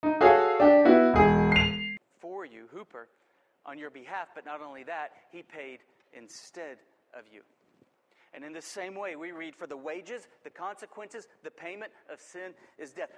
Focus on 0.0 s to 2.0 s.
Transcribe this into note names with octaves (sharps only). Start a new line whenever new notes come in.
D#4
F#4 G#4 A4 C#5 F5
D4 G4
B3 E4 F#4
E1 G#4
C7 F7